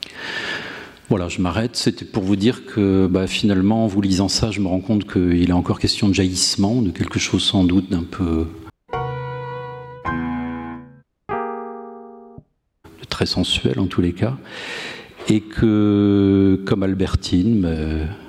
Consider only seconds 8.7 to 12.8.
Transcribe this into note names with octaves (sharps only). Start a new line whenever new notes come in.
D#2 C3 A#4 B4 F#5 C#6
E2 C#3 A3 B3 C6 G6
A#3 G4 G#4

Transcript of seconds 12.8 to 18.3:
très sensuel en tous les cas, et que, comme Albertine, bah,